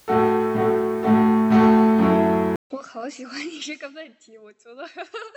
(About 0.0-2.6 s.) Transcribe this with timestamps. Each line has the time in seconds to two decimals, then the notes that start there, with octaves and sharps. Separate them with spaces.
0.08 A2 A3 F#4 A4
0.55 A2 A3 F#4 A4
1.03 A2 A3 F#4 A4
1.50 A2 A3 F#4 A4
1.98 F#2 F#3 A3 E4 A4